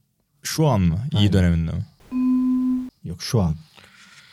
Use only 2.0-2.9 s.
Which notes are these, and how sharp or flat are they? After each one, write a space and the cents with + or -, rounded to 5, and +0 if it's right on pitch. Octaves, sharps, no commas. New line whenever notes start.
C4 -45